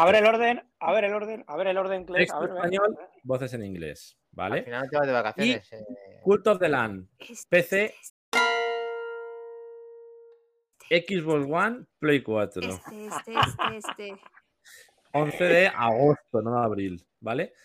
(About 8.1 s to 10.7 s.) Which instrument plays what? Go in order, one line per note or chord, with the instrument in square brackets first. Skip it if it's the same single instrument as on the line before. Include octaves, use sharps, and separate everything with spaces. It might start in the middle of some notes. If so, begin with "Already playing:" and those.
[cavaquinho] A#4 F5 B5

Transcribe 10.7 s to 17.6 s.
este, Xbox One, Play 4. este, este, este, este. 11 de agosto, no de abril, ¿vale?